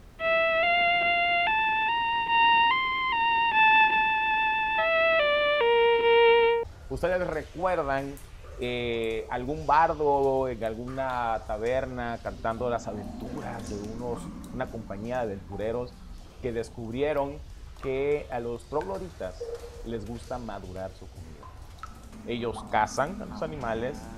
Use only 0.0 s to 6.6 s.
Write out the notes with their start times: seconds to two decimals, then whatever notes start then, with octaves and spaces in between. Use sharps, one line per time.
0.22 E5
0.63 F5
1.05 F5
1.47 A5
1.88 A#5
2.29 A#5
2.71 C6
3.12 A#5
3.54 A5
3.95 A5
4.78 E5
5.20 D5
5.61 A#4
6.02 A#4